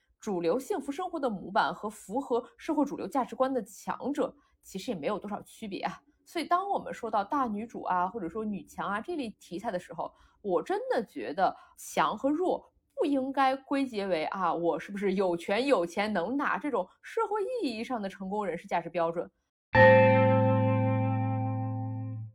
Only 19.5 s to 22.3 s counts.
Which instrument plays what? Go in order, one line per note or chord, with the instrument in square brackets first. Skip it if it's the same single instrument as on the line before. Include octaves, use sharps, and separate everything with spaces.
[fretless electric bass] A2 G3 [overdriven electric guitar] C4 [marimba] C5 A#6 [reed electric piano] A5